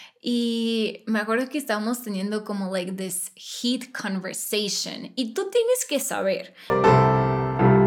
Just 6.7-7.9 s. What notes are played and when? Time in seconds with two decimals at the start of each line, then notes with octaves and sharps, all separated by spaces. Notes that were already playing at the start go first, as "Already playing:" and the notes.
Already playing: C3 G3 A#4 C5 D5
6.84 C2 C3 G3 A4 C5
7.59 C2 C3 G3 F4 A4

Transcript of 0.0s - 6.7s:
Y me acuerdo que estábamos teniendo como like this heat conversation. Y tú tienes que saber